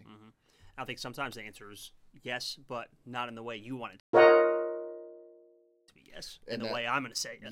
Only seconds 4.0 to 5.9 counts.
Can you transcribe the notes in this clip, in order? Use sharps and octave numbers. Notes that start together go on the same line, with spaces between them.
F4 A#4 C#5 D#5 F#5 A#5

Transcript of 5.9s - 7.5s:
to be yes. In And the that- way I'm going to say yes.